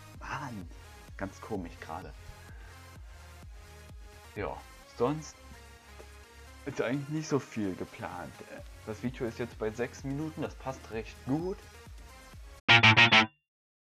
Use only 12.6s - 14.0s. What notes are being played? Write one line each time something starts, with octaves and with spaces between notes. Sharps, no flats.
A#2
A2
A#2
A2